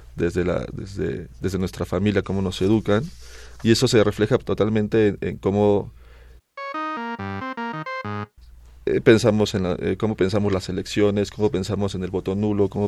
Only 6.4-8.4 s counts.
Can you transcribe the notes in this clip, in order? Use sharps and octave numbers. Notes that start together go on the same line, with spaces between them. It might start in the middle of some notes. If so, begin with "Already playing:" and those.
C#5
D#4
A#3
G2
C4
A#3
D#3
C5
G#2